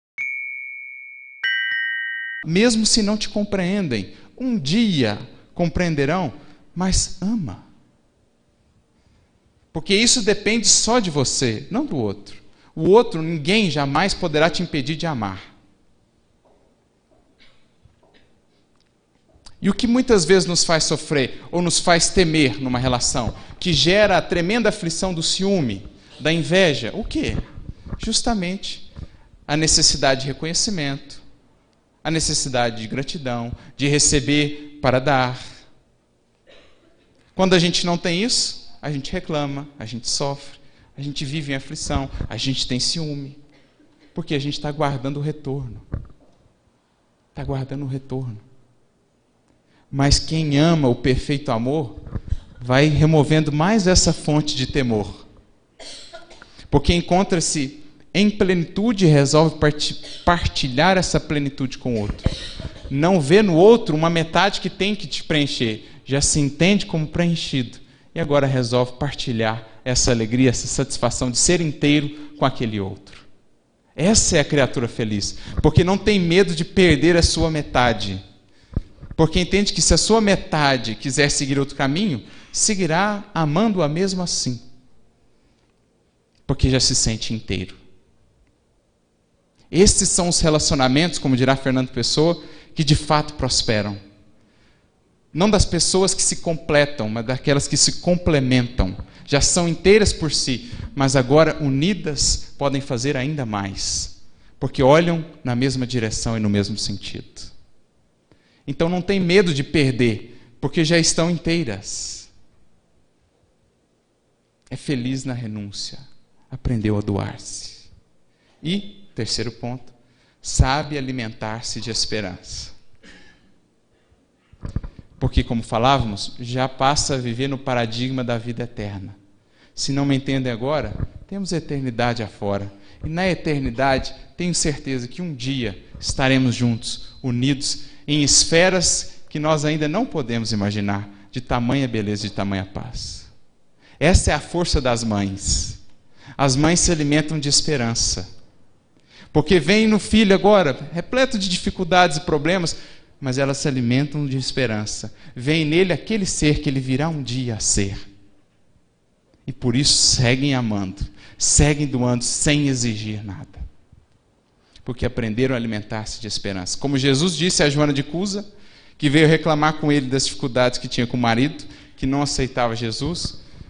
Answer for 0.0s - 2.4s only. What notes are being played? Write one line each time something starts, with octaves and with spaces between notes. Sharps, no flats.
C#7 D7
G6 A#6 B6 F#7
A#6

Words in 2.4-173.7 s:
mesmo se não te compreendem. Um dia compreenderão, mas ama. Porque isso depende só de você, não do outro. O outro, ninguém jamais poderá te impedir de amar. E o que muitas vezes nos faz sofrer ou nos faz temer numa relação, que gera a tremenda aflição do ciúme, da inveja, o que? Justamente a necessidade de reconhecimento, a necessidade de gratidão, de receber para dar. Quando a gente não tem isso, a gente reclama, a gente sofre, a gente vive em aflição, a gente tem ciúme, porque a gente está guardando o retorno. Está guardando o retorno. Mas quem ama o perfeito amor vai removendo mais essa fonte de temor. Porque encontra-se em plenitude resolve partilhar essa plenitude com o outro. Não vê no outro uma metade que tem que te preencher, já se entende como preenchido e agora resolve partilhar essa alegria, essa satisfação de ser inteiro com aquele outro. Essa é a criatura feliz, porque não tem medo de perder a sua metade. Porque entende que se a sua metade quiser seguir outro caminho, seguirá amando-a mesmo assim. Porque já se sente inteiro. Estes são os relacionamentos, como dirá Fernando Pessoa, que de fato prosperam. Não das pessoas que se completam, mas daquelas que se complementam. Já são inteiras por si, mas agora unidas podem fazer ainda mais, porque olham na mesma direção e no mesmo sentido. Então não tem medo de perder, porque já estão inteiras. É feliz na renúncia, aprendeu a doar-se. E, terceiro ponto, sabe alimentar-se de esperança. Porque, como falávamos, já passa a viver no paradigma da vida eterna. Se não me entendem agora, temos eternidade afora. E na eternidade, tenho certeza que um dia estaremos juntos, unidos, em esferas que nós ainda não podemos imaginar, de tamanha beleza, de tamanha paz. Essa é a força das mães. As mães se alimentam de esperança. Porque vem no filho agora, repleto de dificuldades e problemas, mas elas se alimentam de esperança. Vem nele aquele ser que ele virá um dia a ser. E por isso seguem amando, seguem doando sem exigir nada. Porque aprenderam a alimentar-se de esperança. Como Jesus disse a Joana de Cusa, que veio reclamar com ele das dificuldades que tinha com o marido, que não aceitava Jesus,